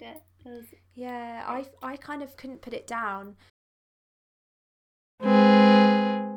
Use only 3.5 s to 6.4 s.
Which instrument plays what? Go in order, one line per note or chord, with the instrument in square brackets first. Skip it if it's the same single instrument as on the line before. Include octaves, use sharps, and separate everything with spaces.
[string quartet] G#3 C4 G#4 B4